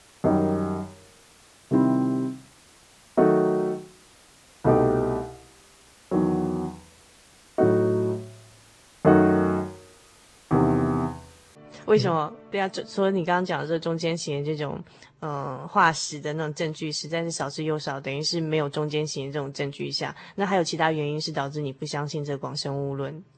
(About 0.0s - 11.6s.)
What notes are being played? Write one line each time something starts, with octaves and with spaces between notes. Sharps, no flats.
F#2 D#3 G3 D#4 G4
C3 D#3 G3 C4 E4
D#3 F#3 A3 D#4 F#4
C2 B2 A3 D#4 G4
E2 D#3 F#3
A2 F#3 A3 D#4 F#4
F#2 D#3 A3 D#4 F#4
E2 C3 D#3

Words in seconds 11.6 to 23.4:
为什么？对啊，说你刚刚讲的这中间型的这种，嗯、呃，化石的那种证据实在是少之又少，等于是没有中间型的这种证据下，那还有其他原因是导致你不相信这广生物论？